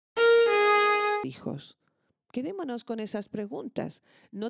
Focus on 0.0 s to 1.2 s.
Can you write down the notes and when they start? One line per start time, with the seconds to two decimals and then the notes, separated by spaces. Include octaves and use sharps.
0.17 A#4
0.49 G#4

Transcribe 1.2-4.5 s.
hijos? Quedémonos con esas preguntas. No